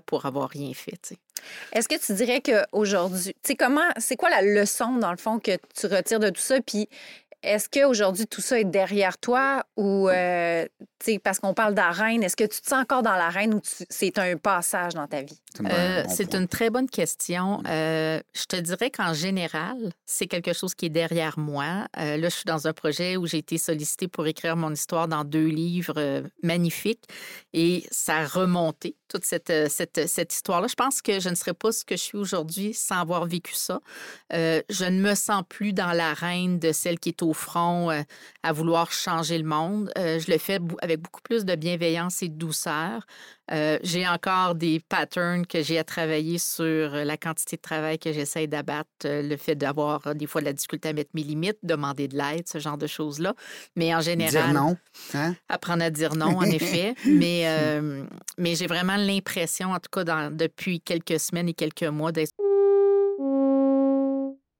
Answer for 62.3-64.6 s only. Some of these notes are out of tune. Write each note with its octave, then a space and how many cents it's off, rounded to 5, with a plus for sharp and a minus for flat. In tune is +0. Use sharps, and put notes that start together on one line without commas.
G4 +30
C#4 -40